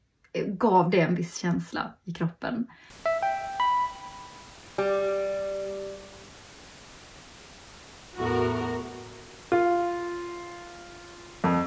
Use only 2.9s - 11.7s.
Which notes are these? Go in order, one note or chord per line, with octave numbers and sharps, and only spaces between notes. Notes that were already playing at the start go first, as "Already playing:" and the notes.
E5
G5
B5
G3
E2 A2 F#4 A4 A#4
F4
F2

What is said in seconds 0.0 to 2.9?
gav det en viss känsla i kroppen.